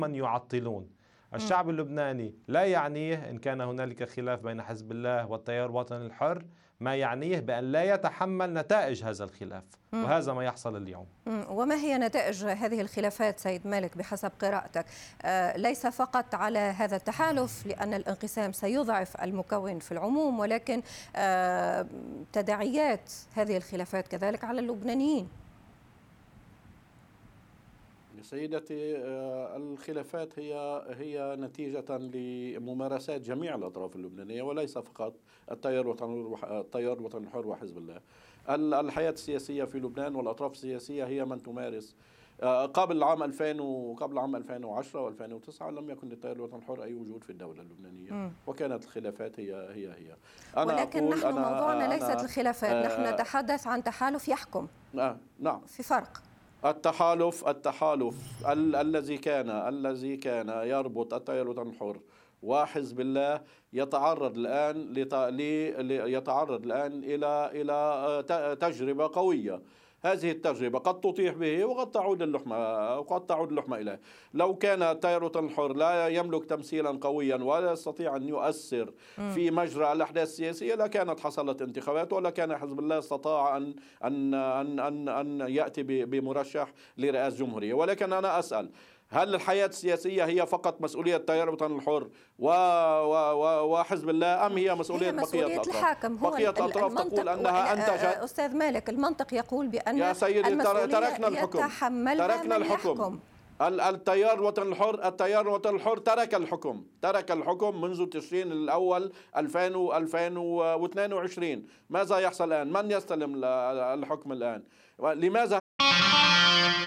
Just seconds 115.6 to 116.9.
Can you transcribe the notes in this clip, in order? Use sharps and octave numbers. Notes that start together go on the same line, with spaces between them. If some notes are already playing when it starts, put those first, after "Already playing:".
C#4
F3
G3
D4
F3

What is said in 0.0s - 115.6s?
من يعطلون. الشعب اللبناني لا يعنيه إن كان هنالك خلاف بين حزب الله والتيار الوطني الحر ما يعنيه بأن لا يتحمل نتائج هذا الخلاف. وهذا ما يحصل اليوم. وما هي نتائج هذه الخلافات سيد مالك بحسب قراءتك؟ آه ليس فقط على هذا التحالف لأن الانقسام سيضعف المكون في العموم ولكن آه تداعيات هذه الخلافات كذلك على اللبنانيين. سيدتي آه، الخلافات هي هي نتيجة لممارسات جميع الأطراف اللبنانية وليس فقط التيار الوطني التيار الوطني الحر وحزب الله. الحياة السياسية في لبنان والأطراف السياسية هي من تمارس آه، قبل عام 2000 وقبل عام 2010 و2009 لم يكن للتيار الوطني الحر أي وجود في الدولة اللبنانية. م. وكانت الخلافات هي هي هي. أنا ولكن نحن أنا موضوعنا ليست الخلافات آه نحن نتحدث عن تحالف يحكم. آه نعم. في فرق. التحالف التحالف. ال- الذي كان الذي كان يربط التيار الحر وحزب الله يتعرض الآن لت... يتعرض الآن إلى إلى تجربة قوية. هذه التجربة قد تطيح به وقد تعود اللحمة وقد تعود اللحمة إليه. لو كان التيار الحر لا يملك تمثيلا قويا ولا يستطيع أن يؤثر في مجرى الأحداث السياسية لكانت حصلت انتخابات ولا كان حزب الله استطاع أن أن أن أن, أن يأتي بمرشح لرئاسة جمهورية. ولكن أنا أسأل هل الحياة السياسية هي فقط مسؤولية التيار الوطني الحر و... و... وحزب الله أم هي مسؤولية, هي مسؤولية بقية الأطراف؟ الحاكم هو بقية الأطراف تقول أنها أنتجت أستاذ مالك المنطق يقول بأن يا سيدي تركنا الحكم تركنا الحكم يحكم. التيار الوطني الحر التيار الوطني الحر ترك الحكم. ترك الحكم منذ تشرين الأول 2000 2022 ماذا يحصل الآن؟ من يستلم الحكم الآن؟ لماذا